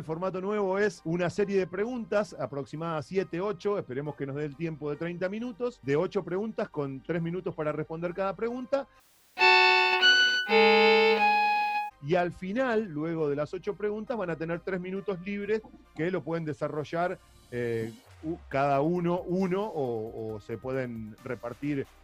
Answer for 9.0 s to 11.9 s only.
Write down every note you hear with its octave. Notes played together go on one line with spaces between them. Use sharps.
F#4 A5
F#6
G#3 A4
G#5